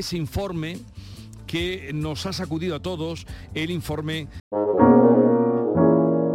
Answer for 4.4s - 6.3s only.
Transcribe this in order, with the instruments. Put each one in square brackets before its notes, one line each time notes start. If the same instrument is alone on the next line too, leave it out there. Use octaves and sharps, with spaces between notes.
[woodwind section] G#2
G#2
F#2
[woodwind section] G#2 [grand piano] B2 A#3 C#4 G#4
[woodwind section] G#2
A#2
G#2
A#2
G#2
[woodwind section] A#2 [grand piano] E3 A#3 C#4 E4 G#4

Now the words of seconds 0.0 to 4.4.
ese informe que nos ha sacudido a todos el informe